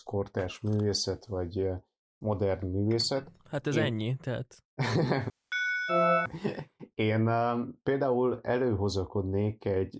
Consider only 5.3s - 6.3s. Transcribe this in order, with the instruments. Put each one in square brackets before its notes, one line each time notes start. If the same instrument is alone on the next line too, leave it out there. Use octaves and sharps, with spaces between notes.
[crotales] F#6 C#7
[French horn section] F3 [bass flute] E5 [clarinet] E6